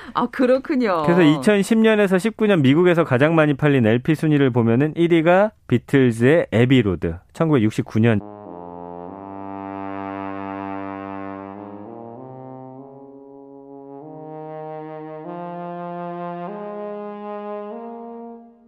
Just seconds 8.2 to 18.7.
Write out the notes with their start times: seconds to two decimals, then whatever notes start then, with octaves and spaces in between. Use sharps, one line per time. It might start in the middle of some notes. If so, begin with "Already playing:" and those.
Already playing: G#2
8.46 F2
9.08 G2
11.55 G#2
11.86 A#2
12.17 C3
12.79 C#3
14.02 D#3
15.25 F3
16.48 G#3
17.72 A#3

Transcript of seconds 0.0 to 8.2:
아, 그렇군요. 그래서 2010년에서 19년 미국에서 가장 많이 팔린 LP 순위를 보면은 1위가 비틀즈의 Abbey Road, 1969년